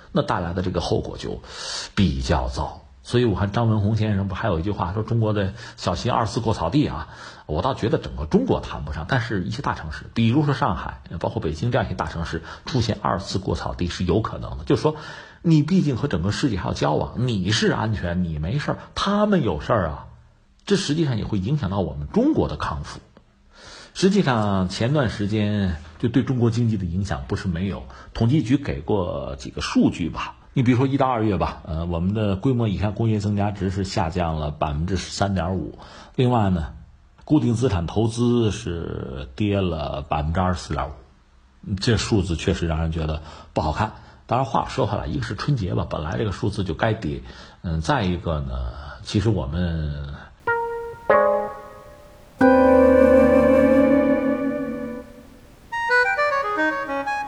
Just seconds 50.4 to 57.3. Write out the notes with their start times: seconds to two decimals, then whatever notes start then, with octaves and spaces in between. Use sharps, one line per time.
50.47 A#4
51.10 G#3 C5 D5 C#6
52.41 D#2 C4 C#4 B4 C5 D5 G5
55.72 A#5
55.89 B4
56.05 G5
56.18 D5
56.31 C#5
56.43 G#4
56.57 D#4
56.71 C#5
56.87 C#4
57.06 G#5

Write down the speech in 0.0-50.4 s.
那带来的这个后果就比较糟，所以我看张文宏先生不还有一句话说：“中国的小心二次过草地啊！”我倒觉得整个中国谈不上，但是一些大城市，比如说上海，包括北京这样一些大城市，出现二次过草地是有可能的。就是说，你毕竟和整个世界还要交往，你是安全，你没事儿，他们有事儿啊，这实际上也会影响到我们中国的康复。实际上，前段时间就对中国经济的影响不是没有。统计局给过几个数据吧，你比如说一到二月吧，呃，我们的规模以上工业增加值是下降了百分之十三点五。另外呢，固定资产投资是跌了百分之二十四点五。这数字确实让人觉得不好看。当然话说回来，一个是春节吧，本来这个数字就该跌，嗯，再一个呢，其实我们